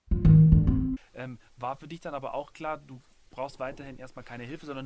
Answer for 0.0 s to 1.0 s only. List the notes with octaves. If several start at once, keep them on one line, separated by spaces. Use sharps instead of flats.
F3
D#3
D3
C4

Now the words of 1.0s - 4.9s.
Ähm, war für dich dann aber auch klar, du brauchst weiterhin erstmal keine Hilfe, sondern